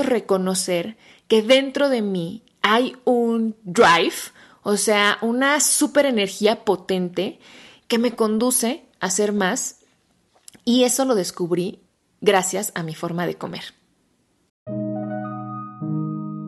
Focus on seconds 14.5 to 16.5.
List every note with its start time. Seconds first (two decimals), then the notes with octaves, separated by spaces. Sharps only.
14.67 B2 G#3 D#4 D#5
14.95 F#5
15.03 D#5
15.10 F#5
15.24 D#6
15.80 D#3 G#3 D#4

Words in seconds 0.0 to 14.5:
reconocer que dentro de mí hay un drive, o sea, una super energía potente que me conduce a hacer más y eso lo descubrí gracias a mi forma de comer.